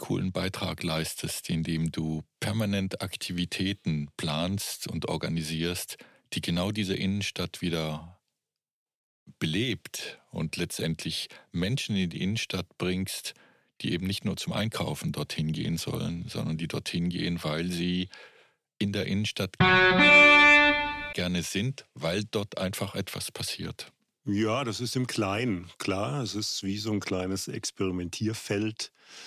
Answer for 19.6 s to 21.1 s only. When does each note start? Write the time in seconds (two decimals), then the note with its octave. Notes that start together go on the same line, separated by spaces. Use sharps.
19.61 F#3
19.99 D4